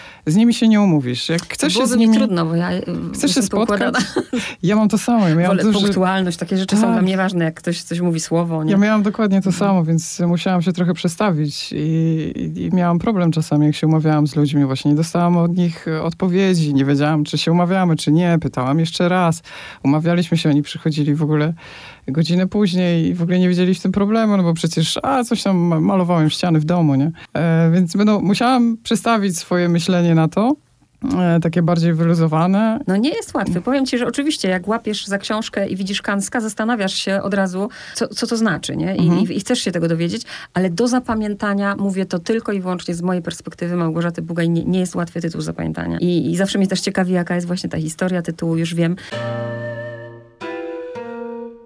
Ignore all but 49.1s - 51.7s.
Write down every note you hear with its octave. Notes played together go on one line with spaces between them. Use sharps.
A#2 G#3 C4 D5
E4 F4 G4 B4
A#3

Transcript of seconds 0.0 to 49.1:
z nimi się nie umówisz. Jak chcesz się z nimi... mi trudno, bo ja y, Chcesz się spotkać? Ja mam to samo. Ja Wolę duży... punktualność, takie rzeczy są Tak. dla mnie ważne, jak ktoś coś mówi słowo, nie? Ja miałam dokładnie to samo, więc musiałam się trochę przestawić i, i, i miałam problem czasami, jak się umawiałam z ludźmi. Właśnie nie dostałam od nich odpowiedzi, nie wiedziałam, czy się umawiamy, czy nie. Pytałam spotkałam jeszcze raz. Umawialiśmy się, oni przychodzili w ogóle godzinę później i w ogóle nie widzieli w tym problemu, no bo przecież, a coś tam malowałem ściany w domu, nie? E, więc musiałam przestawić swoje myślenie na to, takie bardziej wyluzowane. No nie jest łatwe. Powiem ci, że oczywiście jak łapiesz za książkę i widzisz Kanska, zastanawiasz się od razu, co, co to znaczy, nie? I, Mhm. i, chcesz się tego dowiedzieć, ale do zapamiętania, mówię to tylko i wyłącznie z mojej perspektywy Małgorzaty Bugaj, nie, nie jest łatwy tytuł zapamiętania. I, I zawsze mnie też ciekawi, jaka jest właśnie ta historia tytułu, już wiem.